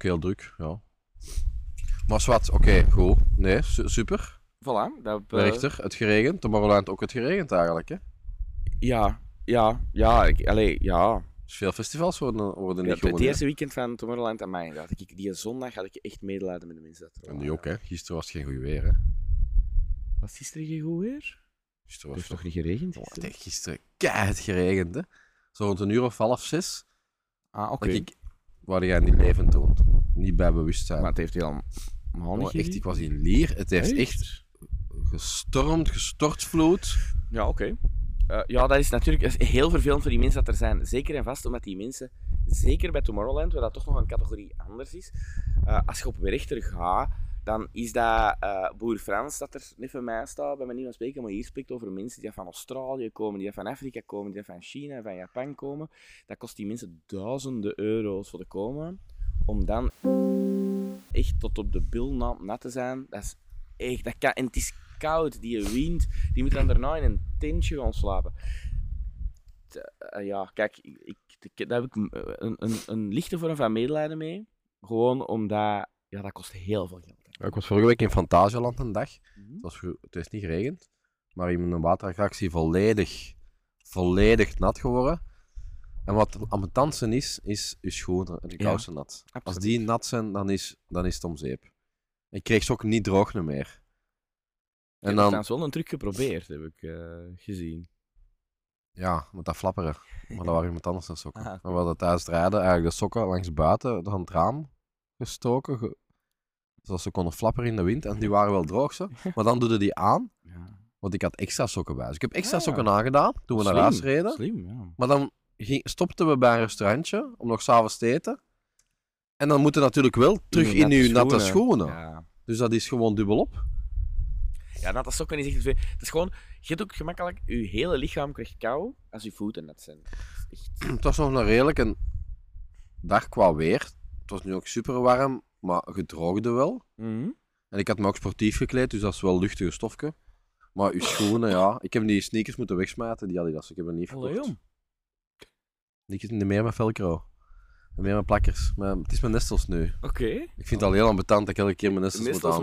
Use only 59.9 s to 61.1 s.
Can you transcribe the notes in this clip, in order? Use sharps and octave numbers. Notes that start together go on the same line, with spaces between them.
G3 C4